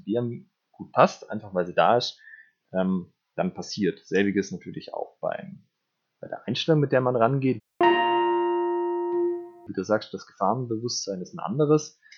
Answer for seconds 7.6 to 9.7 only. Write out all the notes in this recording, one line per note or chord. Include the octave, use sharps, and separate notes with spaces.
F4 A#5